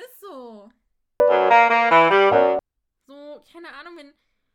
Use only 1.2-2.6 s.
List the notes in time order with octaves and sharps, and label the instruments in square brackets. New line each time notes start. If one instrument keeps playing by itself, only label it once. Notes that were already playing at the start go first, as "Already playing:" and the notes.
Already playing: [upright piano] B4 D5
[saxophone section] F#2
A#3
A#3
E3
G3
[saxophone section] F#2 [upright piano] D5 F#5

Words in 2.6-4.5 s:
So, keine Ahnung, wenn.